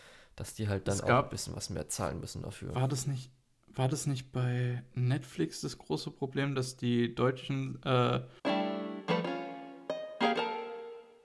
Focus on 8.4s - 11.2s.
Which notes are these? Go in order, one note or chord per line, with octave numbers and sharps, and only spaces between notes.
G3 A3 D4 E4
F3 G3 A3 A4 B4
C#4 F4
D#5
A#3 G4 G#4 A#4 F5
A4 A#4 A5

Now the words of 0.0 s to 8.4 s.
dass die halt dann auch gab- ein bisschen was mehr zahlen müssen dafür. War das nicht, war das nicht bei Netflix das große Problem, dass die deutschen äh,